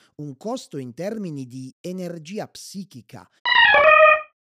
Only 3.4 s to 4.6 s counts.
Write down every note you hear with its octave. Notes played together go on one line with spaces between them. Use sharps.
B5
A#5
G#5
D5
D#5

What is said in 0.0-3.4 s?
un costo in termini di energia psichica.